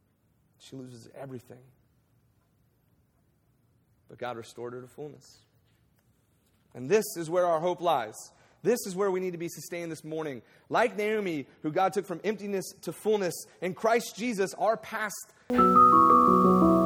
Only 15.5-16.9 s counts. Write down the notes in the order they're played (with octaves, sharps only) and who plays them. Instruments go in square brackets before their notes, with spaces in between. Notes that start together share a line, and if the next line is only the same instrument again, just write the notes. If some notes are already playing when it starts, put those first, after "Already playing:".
Already playing: [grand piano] B3
[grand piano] F#3 [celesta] E6
[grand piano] F#3 [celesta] D#6
[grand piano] E4 [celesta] C#6
[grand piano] B3 [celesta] D6
[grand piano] F#3
F#3
E4